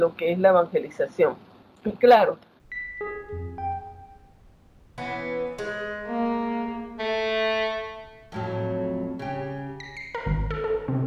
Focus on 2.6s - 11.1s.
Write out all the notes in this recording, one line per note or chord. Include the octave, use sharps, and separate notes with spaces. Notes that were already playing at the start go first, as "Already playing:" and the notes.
B6
G#4
F2
G5
E3 B3 C#4
G#3
A#3
A3
F2 A2 F#3
C#3 G4
A#6
C7
A#4
G#1
A4
A4
C3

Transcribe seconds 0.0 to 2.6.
lo que es la evangelización. Y claro,